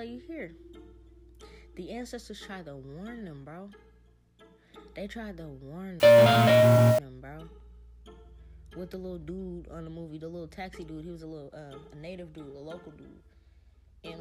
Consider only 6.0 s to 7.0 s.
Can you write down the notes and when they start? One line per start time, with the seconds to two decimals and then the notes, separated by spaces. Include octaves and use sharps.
6.03 A#2 D5
6.18 A3
6.26 F5
6.33 A#2
6.47 A#2 D#5
6.63 A#2
6.78 A#2